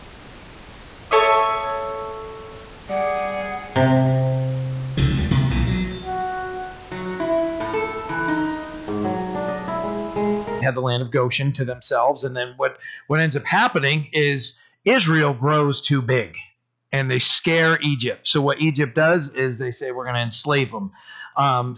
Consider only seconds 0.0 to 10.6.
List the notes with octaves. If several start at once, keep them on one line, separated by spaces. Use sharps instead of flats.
A4 C#5 E5 D#6
G3 G#4 D5 F#5
C3
C#2 C3 D#3 F3
D#2 G3
C3 B3
B1 A#2 E3
F#3
F#4
F#3
E4
A2
A4
E3
D#4
G#2
F#3
D4
D#5
E4
G#3
G#3
A#4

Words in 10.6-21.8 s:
have the land of Goshen to themselves. And then what what ends up happening is Israel grows too big and they scare Egypt. So what Egypt does is they say we're going to enslave them. Um,